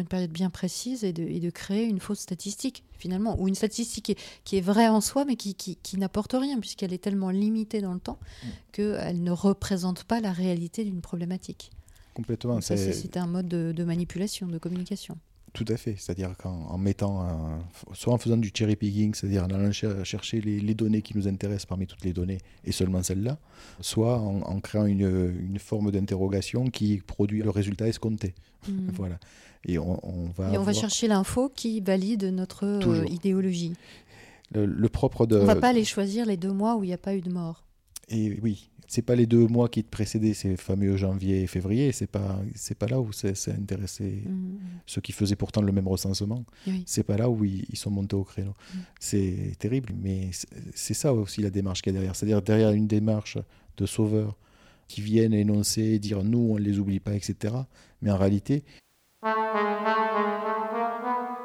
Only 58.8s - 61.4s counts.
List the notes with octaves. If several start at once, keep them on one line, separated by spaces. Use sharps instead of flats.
A3
G#3
A3
G#3
A3
A#3
B3